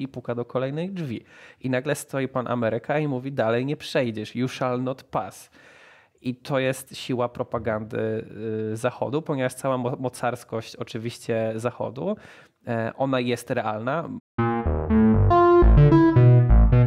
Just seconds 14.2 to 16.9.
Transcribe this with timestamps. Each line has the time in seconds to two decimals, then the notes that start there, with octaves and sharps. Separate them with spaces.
14.38 A#2
14.66 D#1
14.90 A2
15.14 G1
15.30 F4
15.62 A1
15.77 D3
15.92 E4
16.16 B2
16.49 A1
16.72 B2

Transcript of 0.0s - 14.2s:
i puka do kolejnych drzwi. I nagle stoi pan Ameryka i mówi dalej nie przejdziesz, you shall not pass. I to jest siła propagandy y, Zachodu, ponieważ cała mocarskość oczywiście Zachodu, e, ona jest realna.